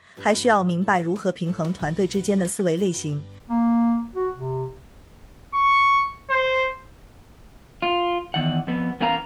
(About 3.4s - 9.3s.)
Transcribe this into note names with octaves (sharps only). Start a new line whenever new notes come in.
A#3
F#4
C3
C#6
C5
F4
E2 D#3 F#5
F2 B3
E2 B3 C#4 A#4 F5 A#5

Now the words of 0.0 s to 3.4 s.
还需要明白如何平衡团队之间的思维类型，